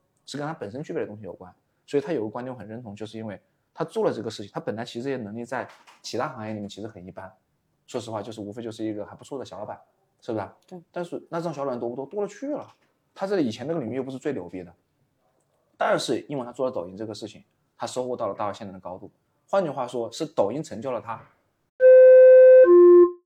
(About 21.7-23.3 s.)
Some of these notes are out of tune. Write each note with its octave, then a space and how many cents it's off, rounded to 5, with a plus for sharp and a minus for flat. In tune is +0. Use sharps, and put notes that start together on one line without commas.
C5 -30
F4 +15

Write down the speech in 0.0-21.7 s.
是跟他本身具备的东西有关。所以他有个观点我很认同，就是因为他做了这个事情，他本来其实这些能力在其他行业里面其实很一般。说实话，就是无非就是一个还不错的小老板，是不是啊？对。但是那这种小老板多不多？多了去了。他这个以前那个领域又不是最牛逼的，但是因为他做了抖音这个事情，他收获到了大到现在的高度。换句话说，是抖音成就了他。